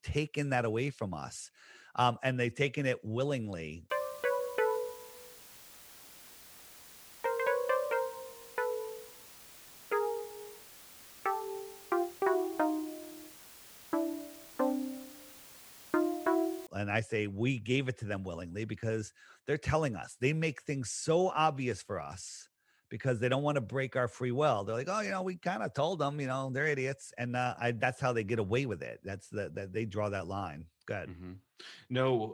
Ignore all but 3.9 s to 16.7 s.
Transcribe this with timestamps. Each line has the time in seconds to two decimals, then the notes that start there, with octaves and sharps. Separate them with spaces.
3.91 C5 D5
4.24 B4 C#5
4.58 A4 B4
7.24 A#4 C5
7.40 C5
7.47 B4 C#5
7.69 C5 D5
7.91 A#4 C5
8.58 A4 B4
9.91 G#4 A#4
11.26 G4 A4
11.92 F4 G4
12.22 G4
12.26 E4 F#4
12.59 D#4 F4
13.93 D4 E4
14.59 C4 D4
15.94 D#4 F4
16.26 E4 F#4